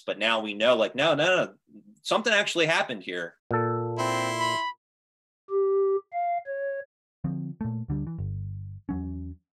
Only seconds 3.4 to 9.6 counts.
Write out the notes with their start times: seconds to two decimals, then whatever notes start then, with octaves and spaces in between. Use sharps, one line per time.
3.51 A#2 A4
3.99 C4 E4 C6
4.40 B5
5.50 G4
6.12 F5
6.47 C#5
7.24 D3 F3 C4
7.61 A#2 A3
7.88 D2 D3 G3
8.07 E3
8.19 G1
8.89 E2 F#3 C#4